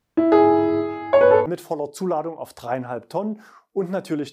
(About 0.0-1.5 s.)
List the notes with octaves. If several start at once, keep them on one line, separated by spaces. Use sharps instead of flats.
E4
G#4
C#5
B4
A4